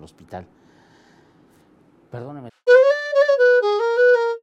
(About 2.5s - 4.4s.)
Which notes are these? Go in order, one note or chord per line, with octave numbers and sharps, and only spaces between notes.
B4
C5
C#5
D5
C#5
D5
C#5
B4
G#4
A#4
B4
A#4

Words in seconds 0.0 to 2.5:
hospital. Perdóneme